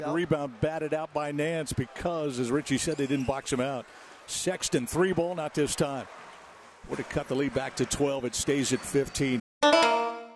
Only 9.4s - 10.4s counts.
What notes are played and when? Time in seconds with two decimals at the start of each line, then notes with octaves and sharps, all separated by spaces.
9.63 D4
9.73 E4
9.83 A#3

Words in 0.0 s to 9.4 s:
out. Rebound batted out by Nance because, as Richie said, they didn't box him out. Sexton, three ball, not this time. Would have cut the lead back to 12. It stays at 15.